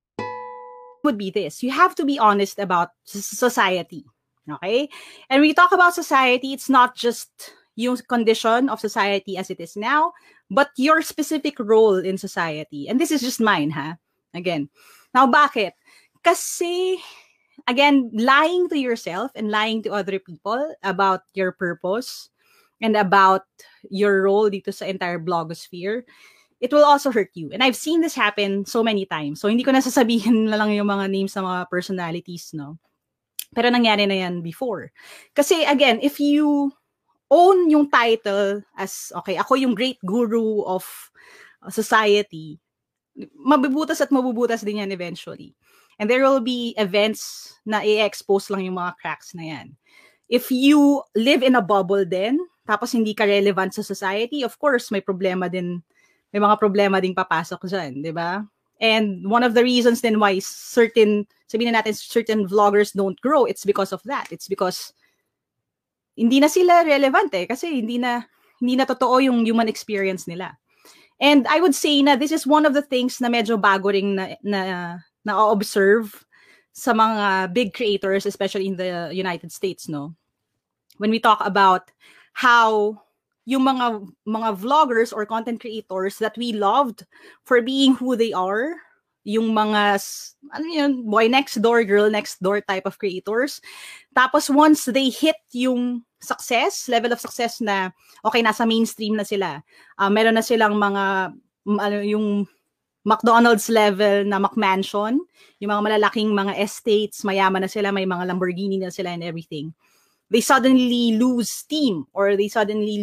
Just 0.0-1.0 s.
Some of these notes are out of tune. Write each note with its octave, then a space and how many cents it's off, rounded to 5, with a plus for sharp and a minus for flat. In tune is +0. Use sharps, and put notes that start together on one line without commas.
B4 +0 A5 -45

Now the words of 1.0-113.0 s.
would be this. You have to be honest about society. Okay? And when we talk about society, it's not just yung condition of society as it is now, but your specific role in society. And this is just mine, ha? Again. Now, bakit? Kasi, again, lying to yourself and lying to other people about your purpose and about your role dito sa entire blogosphere it will also hurt you. And I've seen this happen so many times. So hindi ko na sasabihin na lang yung mga names ng mga personalities, no? Pero nangyari na yan before. Kasi again, if you own yung title as, okay, ako yung great guru of society, mabubutas at mabubutas din yan eventually. And there will be events na i-expose lang yung mga cracks na yan. If you live in a bubble then, tapos hindi ka relevant sa society, of course, may problema din, may mga problema ding papasok dyan, di ba? And one of the reasons then why certain, sabihin na natin, certain vloggers don't grow, it's because of that. It's because hindi na sila relevant eh, kasi hindi na, hindi na totoo yung human experience nila. And I would say na this is one of the things na medyo bago ring na, na, na observe sa mga big creators, especially in the United States, no? When we talk about how yung mga mga vloggers or content creators that we loved for being who they are, yung mga ano yun, boy next door, girl next door type of creators. Tapos once they hit yung success, level of success na okay nasa mainstream na sila. Uh, meron na silang mga ano yung McDonald's level na McMansion, yung mga malalaking mga estates, mayaman na sila, may mga Lamborghini na sila and everything they suddenly lose steam or they suddenly